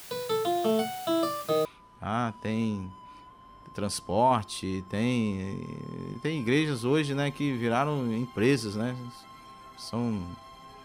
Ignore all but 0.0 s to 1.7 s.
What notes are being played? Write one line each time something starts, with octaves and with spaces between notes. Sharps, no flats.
B4
A4
F4
A3
F#5
E4
D5
D#3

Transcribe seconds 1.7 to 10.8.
ah, tem transporte, tem tem igrejas hoje, né, que viraram empresas, né? São